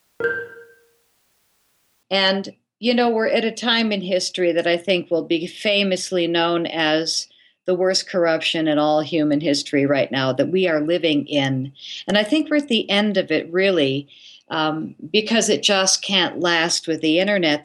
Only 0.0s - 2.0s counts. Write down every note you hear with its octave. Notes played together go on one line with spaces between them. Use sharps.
A#4 G6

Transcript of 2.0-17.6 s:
And, you know, we're at a time in history that I think will be famously known as the worst corruption in all human history right now that we are living in. And I think we're at the end of it, really. Um, because it just can't last with the internet.